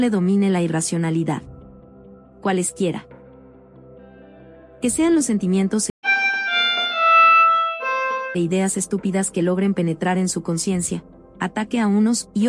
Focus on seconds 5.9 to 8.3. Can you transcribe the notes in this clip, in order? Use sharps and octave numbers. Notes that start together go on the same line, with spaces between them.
G5
F5
E5
C5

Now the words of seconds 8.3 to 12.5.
e ideas estúpidas que logren penetrar en su conciencia, ataque a unos y